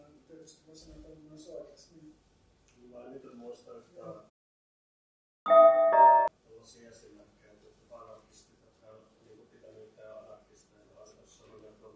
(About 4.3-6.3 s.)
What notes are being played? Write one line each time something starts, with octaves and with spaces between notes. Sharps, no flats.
E5 G5 D#6
G4 D5 D#5 A#5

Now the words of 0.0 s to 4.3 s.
tietysti voi sanoa, että on myös oikeasti. Niin. Mä en nyt muista yhtään